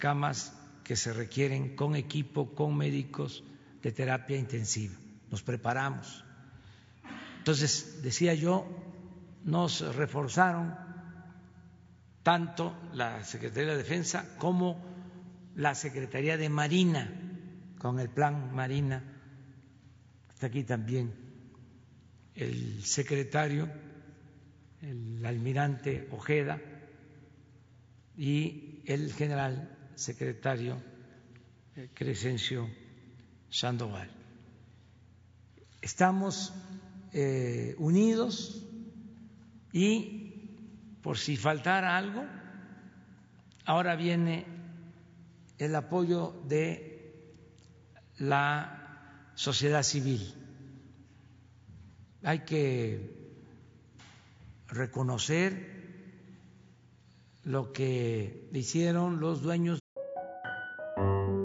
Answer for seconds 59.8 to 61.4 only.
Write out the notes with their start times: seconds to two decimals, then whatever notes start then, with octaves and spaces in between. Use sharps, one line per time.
59.96 C#5
60.16 F#5
60.44 F#6
60.79 D#5
60.97 G2
61.27 G3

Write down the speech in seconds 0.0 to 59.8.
camas que se requieren con equipo, con médicos de terapia intensiva. Nos preparamos. Entonces, decía yo, nos reforzaron tanto la Secretaría de Defensa como la Secretaría de Marina con el plan Marina. Está aquí también el secretario, el almirante Ojeda y el general secretario eh, Crescencio Sandoval. Estamos eh, unidos y por si faltara algo, ahora viene el apoyo de la sociedad civil. Hay que reconocer lo que hicieron los dueños